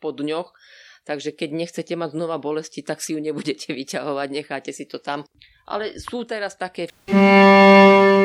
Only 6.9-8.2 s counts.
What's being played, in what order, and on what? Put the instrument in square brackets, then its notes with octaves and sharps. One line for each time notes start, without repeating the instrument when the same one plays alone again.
[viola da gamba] G3